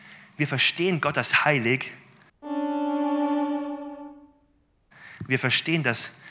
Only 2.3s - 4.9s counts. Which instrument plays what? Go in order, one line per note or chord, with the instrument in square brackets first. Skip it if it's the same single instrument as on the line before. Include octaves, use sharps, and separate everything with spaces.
[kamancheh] C#4 D4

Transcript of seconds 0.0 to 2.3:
Wir verstehen Gott als heilig.